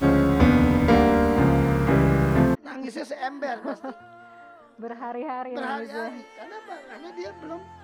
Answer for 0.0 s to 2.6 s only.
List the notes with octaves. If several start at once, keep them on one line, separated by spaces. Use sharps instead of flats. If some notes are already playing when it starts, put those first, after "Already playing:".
Already playing: D2 C#3 F3 G#3 C#4
F1 D#2 D3 B3
D2 D3 G3 A#3
C#2 C#3 F3
C#2 C#3 E3 G3
C3 F3 A3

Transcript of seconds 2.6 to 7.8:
Nangisnya seember pasti. Berhari-hari. Berhari-hari. Kenapa? Karena dia belum